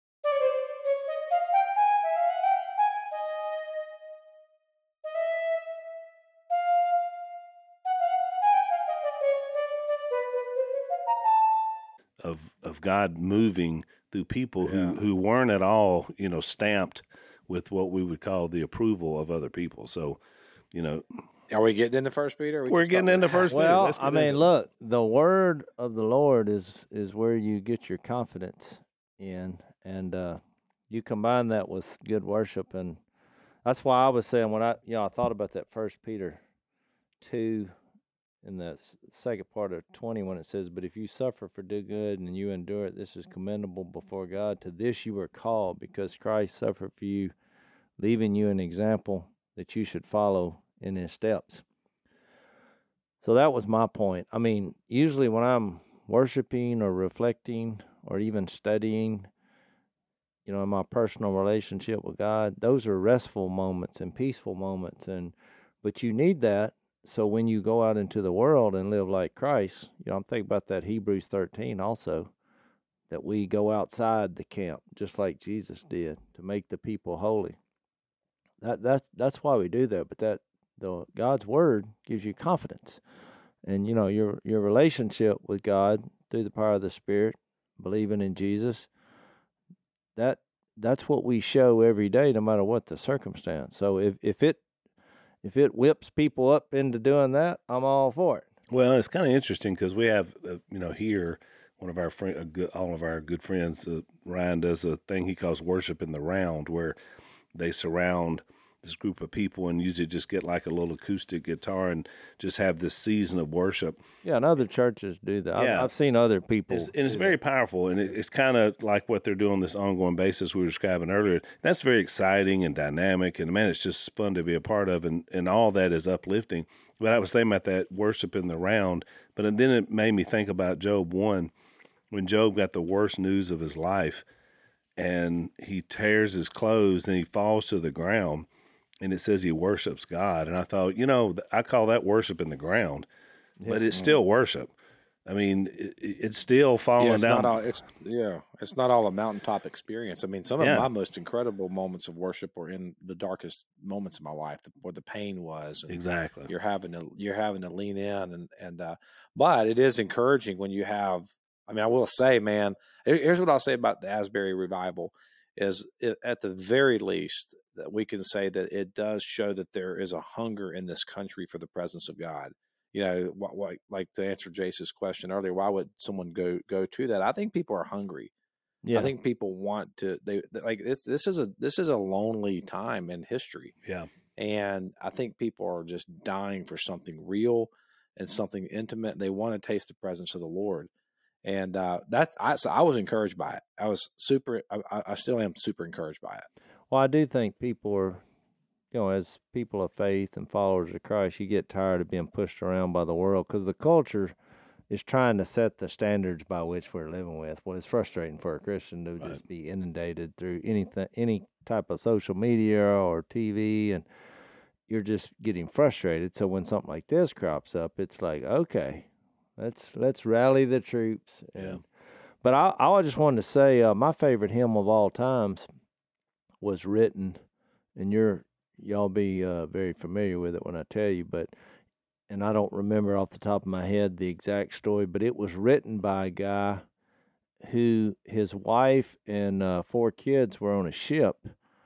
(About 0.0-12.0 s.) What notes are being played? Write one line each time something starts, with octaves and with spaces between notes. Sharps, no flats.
D5
C#5
C5
C#5
D#5
F5
G5
G#5
E5
F5
F#5
G5
G#5
D#5
D#5
E5
F5
F#5
F5
F#5
F#5
G#5
G5
F5
D#5
D5
C#5
D5
D5
B4
B4
C5
C#5
F5
A#5
A5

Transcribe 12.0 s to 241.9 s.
of of God moving through people who who weren't at all, you know, stamped with what we would call the approval of other people. So, you know, Are we getting into First Peter? We we're getting with into that. first. Peter. Well, I mean, into look, the word of the Lord is is where you get your confidence in, and uh, you combine that with good worship, and that's why I was saying when I, you know, I thought about that First Peter two, in the second part of twenty when it says, "But if you suffer for do good and you endure it, this is commendable before God. To this you were called, because Christ suffered for you, leaving you an example that you should follow in His steps." So that was my point. I mean, usually when I'm worshiping or reflecting or even studying, you know, in my personal relationship with God, those are restful moments and peaceful moments and but you need that so when you go out into the world and live like Christ, you know, I'm thinking about that Hebrews 13 also that we go outside the camp just like Jesus did to make the people holy. That that's that's why we do that, but that the God's word gives you confidence. And you know, your your relationship with God through the power of the Spirit, believing in Jesus, that that's what we show every day no matter what the circumstance. So if if it if it whips people up into doing that, I'm all for it. Well, it's kind of interesting because we have, uh, you know, here one of our friend, good, all of our good friends, uh, Ryan does a thing he calls worship in the round, where they surround this group of people and usually just get like a little acoustic guitar and just have this season of worship. Yeah, and other churches do that. Yeah. I've, I've seen other people, it's, and it's very that. powerful. And it, it's kind of like what they're doing this ongoing basis we were describing earlier. That's very exciting and dynamic, and man, it's just fun to be a part of, and and all that is uplifting. But I was thinking about that worship in the round, but then it made me think about Job one, when Job got the worst news of his life, and he tears his clothes and he falls to the ground and it says he worships God. And I thought, you know, I call that worship in the ground, yeah. but it's still worship. I mean, it, it's still falling yeah, it's down. Not all, it's yeah, it's not all a mountaintop experience. I mean, some of yeah. my most incredible moments of worship were in the darkest moments of my life, where the pain was. exactly. You're having to you're having to lean in, and and uh, but it is encouraging when you have. I mean, I will say, man, here's what I'll say about the Asbury revival: is it, at the very least, that we can say that it does show that there is a hunger in this country for the presence of God. You know, what, what, like to answer Jase's question earlier, why would someone go go to that? I think people are hungry. Yeah. I think people want to. They like this. This is a this is a lonely time in history. Yeah, and I think people are just dying for something real and something intimate. They want to taste the presence of the Lord, and uh, that I so I was encouraged by it. I was super. I, I still am super encouraged by it. Well, I do think people are, you know, as people of faith and followers of Christ, you get tired of being pushed around by the world because the culture is trying to set the standards by which we're living with. Well, it's frustrating for a Christian to right. just be inundated through anything, any type of social media or TV, and you're just getting frustrated. So when something like this crops up, it's like, okay, let's let's rally the troops. And, yeah. But I, I just wanted to say uh, my favorite hymn of all times was written, and you're y'all be uh, very familiar with it when I tell you, but and I don't remember off the top of my head the exact story, but it was written by a guy who his wife and uh, four kids were on a ship,